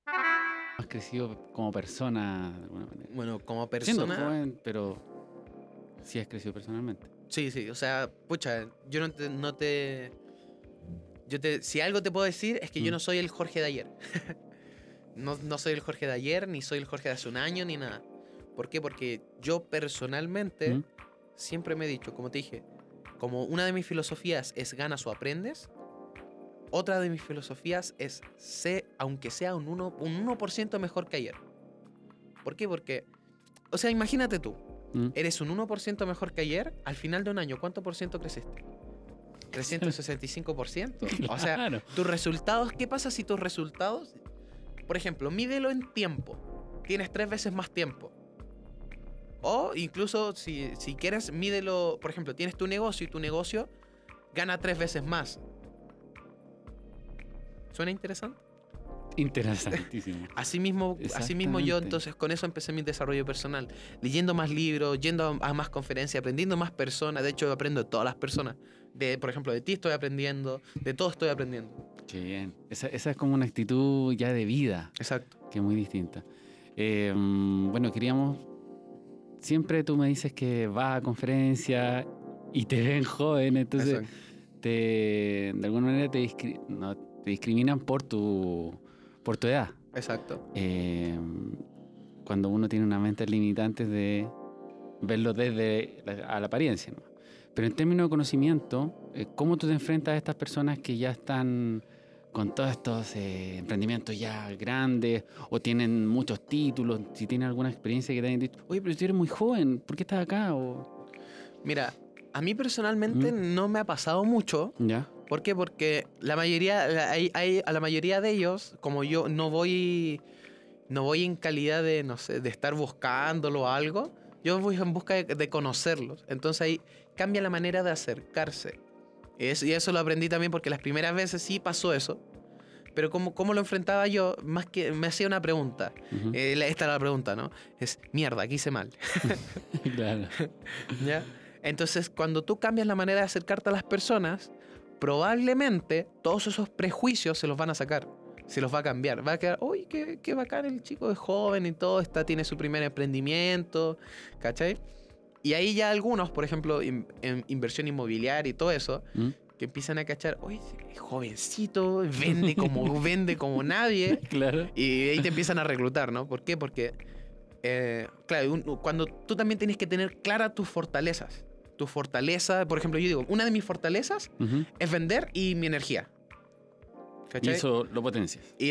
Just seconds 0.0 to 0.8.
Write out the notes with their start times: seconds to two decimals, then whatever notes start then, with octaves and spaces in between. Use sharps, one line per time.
0.07 D4
0.13 F#4
0.18 C4
0.23 E4